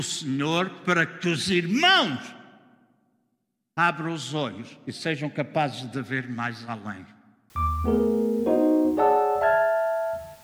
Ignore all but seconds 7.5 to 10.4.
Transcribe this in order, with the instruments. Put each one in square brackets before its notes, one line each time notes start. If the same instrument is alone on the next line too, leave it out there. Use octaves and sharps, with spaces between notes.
[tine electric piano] D#2 D6
A3 B3 G#4 A#4
B3 D#4 F#4 C5
G#4 C#5 D5 F#5 A5 E6
E5 A5 F6 G#6 A6